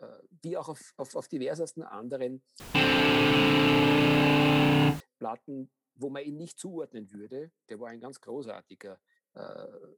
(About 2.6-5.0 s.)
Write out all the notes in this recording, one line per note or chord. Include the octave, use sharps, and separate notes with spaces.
D3 C4